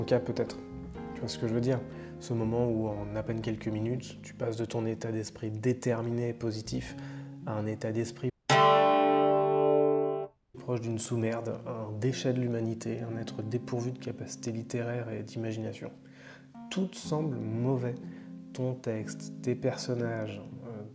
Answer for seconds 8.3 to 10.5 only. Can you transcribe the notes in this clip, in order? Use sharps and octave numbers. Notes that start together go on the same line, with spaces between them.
D3 G3 A3